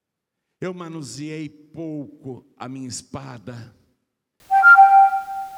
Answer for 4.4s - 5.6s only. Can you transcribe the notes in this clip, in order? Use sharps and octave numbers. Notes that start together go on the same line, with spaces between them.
G5
F6
G5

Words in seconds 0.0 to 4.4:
Eu manuseei pouco a minha espada.